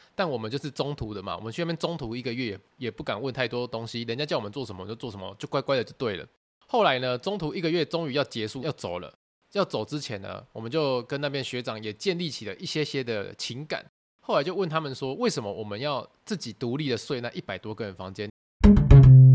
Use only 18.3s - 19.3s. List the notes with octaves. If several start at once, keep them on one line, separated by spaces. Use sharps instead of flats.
G#3
D3
C#3
C3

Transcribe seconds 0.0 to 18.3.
但我们就是中途的嘛，我们去那边中途一个月，也不敢问太多东西。人家叫我们做什么就做什么，就乖乖的就对了。后来呢，中途一个月终于要结束要走了，要走之前呢，我们就跟那边学长也建立起了一些些的情感。后来就问他们说，为什么我们要自己独立的睡那一百多个人房间？